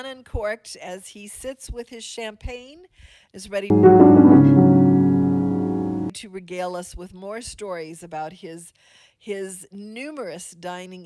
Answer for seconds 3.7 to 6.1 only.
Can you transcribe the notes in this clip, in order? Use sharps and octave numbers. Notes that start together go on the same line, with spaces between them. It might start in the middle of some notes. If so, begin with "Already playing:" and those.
Already playing: G#2 F#3 G#4
F#3 F#4
D4
G#2
C#4
B3
C#3 C#4
F#3